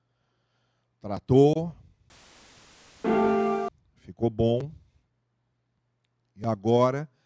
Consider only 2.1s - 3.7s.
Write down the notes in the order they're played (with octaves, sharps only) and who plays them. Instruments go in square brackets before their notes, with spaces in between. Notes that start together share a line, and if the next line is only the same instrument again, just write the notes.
[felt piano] A3 [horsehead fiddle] G4 F5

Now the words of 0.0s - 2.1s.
Tratou,